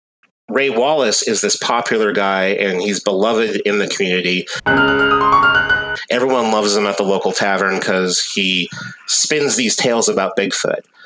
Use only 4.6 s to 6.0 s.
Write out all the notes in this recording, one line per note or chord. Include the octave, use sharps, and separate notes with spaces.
C#2 C#3 F#6
F6
F#6
F6
D#6
C6
C#6
F6
F#6
F#6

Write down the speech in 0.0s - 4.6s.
Ray Wallace is this popular guy and he's beloved in the community.